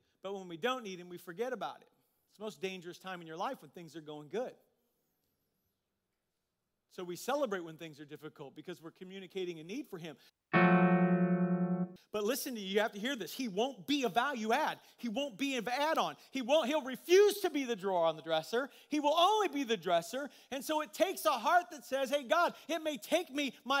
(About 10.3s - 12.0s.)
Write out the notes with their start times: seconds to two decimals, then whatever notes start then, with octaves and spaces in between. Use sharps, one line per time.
10.54 F3 F#3 A3 F#4